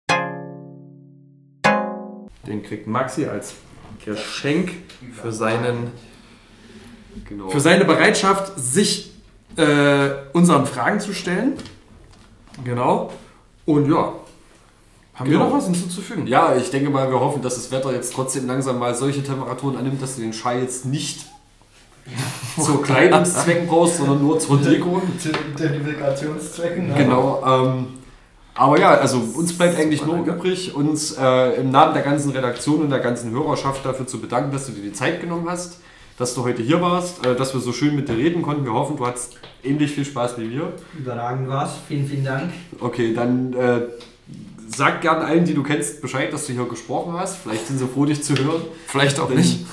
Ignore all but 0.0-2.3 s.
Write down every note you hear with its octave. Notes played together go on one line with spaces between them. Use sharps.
C#3 F3 G#4 C5 D5 G#5
F#3 G#3 C4 G#4 B4 C#5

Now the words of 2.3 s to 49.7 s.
den kriegt Maxi als Geschenk für, seinen, genau. für seine Bereitschaft, sich äh, unseren Fragen zu stellen. Genau. Und ja, haben wir Genau. noch was hinzuzufügen? Ja, ich denke mal, wir hoffen, dass das Wetter jetzt trotzdem langsam mal solche Temperaturen annimmt, dass du den Schal jetzt nicht zur Kleidungszwecken brauchst, sondern nur zur Deko. Zu Identifikationszwecken. ne? Genau. Ähm, aber ja, also uns bleibt eigentlich nur übrig, uns äh, im Namen der ganzen Redaktion und der ganzen Hörerschaft dafür zu bedanken, dass du dir die Zeit genommen hast, dass du heute hier warst, äh, dass wir so schön mit dir reden konnten. Wir hoffen, du hattest ähnlich viel Spaß wie wir. Überragend war's. Vielen, vielen Dank. Okay, dann äh, sag gern allen, die du kennst, Bescheid, dass du hier gesprochen hast. Vielleicht sind sie froh, dich zu hören. Vielleicht auch nicht.